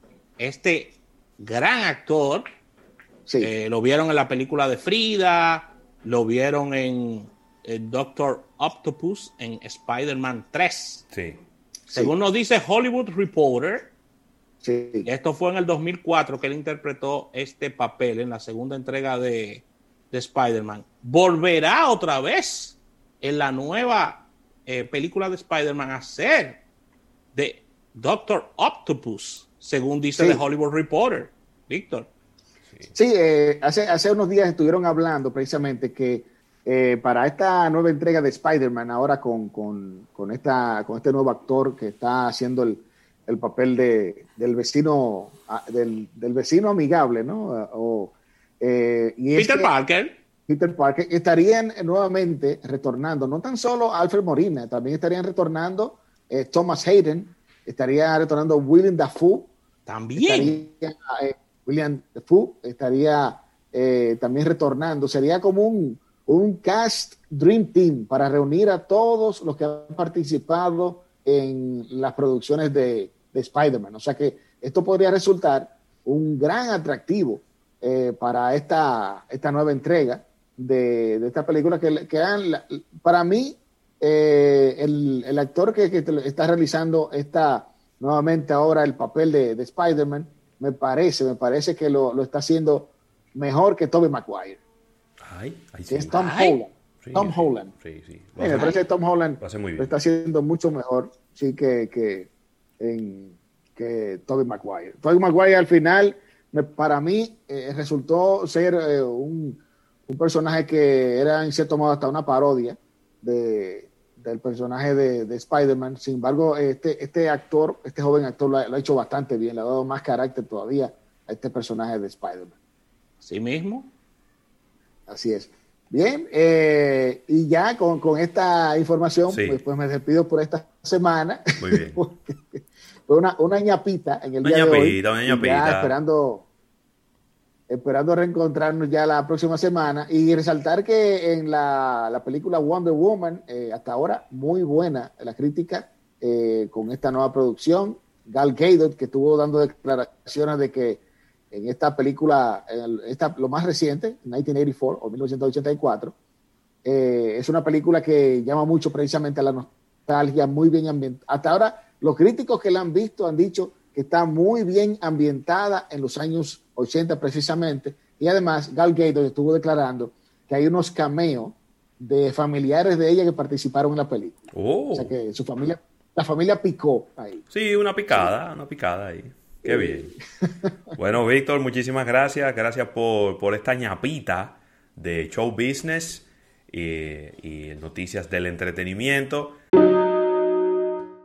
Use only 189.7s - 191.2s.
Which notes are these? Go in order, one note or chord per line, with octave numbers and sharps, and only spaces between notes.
F#3 D#4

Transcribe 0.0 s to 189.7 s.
este gran actor, eh, lo vieron en la película de Frida, lo vieron en, Doctor Octopus, en Spider-Man 3. Sí. Según nos dice Hollywood Reporter, esto fue en el 2004 que él interpretó este papel en la segunda entrega de, de Spider-Man, volverá otra vez en la nueva eh, película de Spider-Man a ser de Doctor Octopus, según dice The Hollywood Reporter. Víctor. Sí, eh, hace, hace unos días estuvieron hablando precisamente que eh, para esta nueva entrega de Spider-Man, ahora con, esta, con este nuevo actor que está haciendo el, papel de, del vecino ah, del, vecino amigable, ¿no? Eh, Peter Parker. Peter Parker, estarían nuevamente retornando, no tan solo Alfred Morina, también estarían retornando eh, Thomas Hayden, estaría retornando William Dafoe. También. Eh, William Dafoe estaría también retornando. Sería como un, un cast Dream Team para reunir a todos los que han participado en las producciones de, de Spider-Man. O sea que esto podría resultar un gran atractivo eh, para esta, esta nueva entrega de, esta película que, que para mí eh, el, actor que, está realizando esta nuevamente ahora el papel de, Spider-Man me parece, me parece que lo, está haciendo mejor que Tobey Maguire. es Tom Holland. Tom Holland. me parece que Tom Holland lo, está haciendo mucho mejor sí, que, que, en, que Tobey Maguire. Tobey Maguire al final para mí eh, resultó ser eh, un, personaje que era en cierto modo hasta una parodia de, del personaje de, Spider-Man. Sin embargo, este, este actor, este joven actor lo ha, hecho bastante bien, le ha dado más carácter todavía a este personaje de Spider-Man. ¿Sí mismo? Así es. Bien, eh, y ya con, esta información, pues, pues, me despido por esta semana. Muy bien. Fue una, una ñapita en el día de hoy. Una ñapita. esperando esperando reencontrarnos ya la próxima semana y resaltar que en la, película Wonder Woman, eh, hasta ahora muy buena la crítica eh, con esta nueva producción. Gal Gadot, que estuvo dando declaraciones de que en esta película, esta, lo más reciente, 1984 o 1984, eh, es una película que llama mucho precisamente a la nostalgia, muy bien ambientada. Hasta ahora, los críticos que la han visto han dicho que está muy bien ambientada en los años 80 precisamente, y además Gal Gadot estuvo declarando que hay unos cameos de familiares de ella que participaron en la película. Oh. O sea que su familia, la familia picó ahí. Sí, una picada, una picada ahí. Qué bien. bueno, Víctor, muchísimas gracias. Gracias por, por esta ñapita de show business y, noticias del entretenimiento.